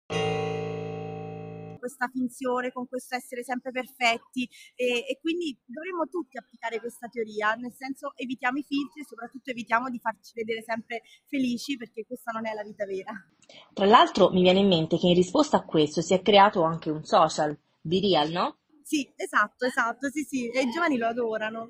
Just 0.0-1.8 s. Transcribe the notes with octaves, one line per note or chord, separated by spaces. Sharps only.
A1 A2 A#4 B5 D#6